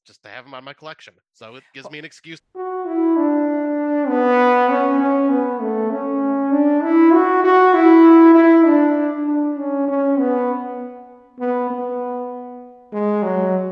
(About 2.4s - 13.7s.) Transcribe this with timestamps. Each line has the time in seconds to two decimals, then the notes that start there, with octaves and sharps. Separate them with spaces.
2.56 F#4
2.86 E4
3.16 D4
4.08 B3
4.69 C#4
5.00 C#4
5.29 B3
5.61 A3
5.90 C#4
6.52 D4
6.83 E4
7.13 F#4
7.44 F#4
7.74 E4
8.34 E4
8.66 D4
9.27 D4
9.58 C#4
9.88 C#4
10.19 B3
11.40 B3
11.70 B3
12.92 G#3
13.23 F#3